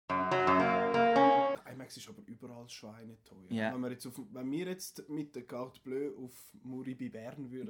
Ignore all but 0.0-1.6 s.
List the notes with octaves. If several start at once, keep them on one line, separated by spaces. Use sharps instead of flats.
F#2
F#3
F#2
A#3
A#3
C#4